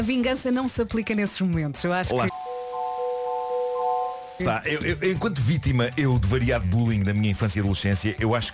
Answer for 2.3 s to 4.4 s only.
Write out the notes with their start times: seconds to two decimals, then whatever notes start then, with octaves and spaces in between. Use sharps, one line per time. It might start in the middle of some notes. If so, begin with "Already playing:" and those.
Already playing: F#5 A5 C6
2.46 B4
2.72 F#5 A5 C6
2.98 B4
3.24 F#5 A5 C6
3.50 B4
3.75 F#5 A5 C6
4.02 C5